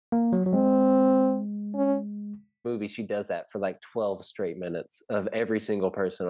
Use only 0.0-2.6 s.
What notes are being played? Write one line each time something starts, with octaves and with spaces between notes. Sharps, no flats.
A#3
F#3
F#3
G#3 C4
C#4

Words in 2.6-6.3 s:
movie, she does that for like 12 straight minutes of every single person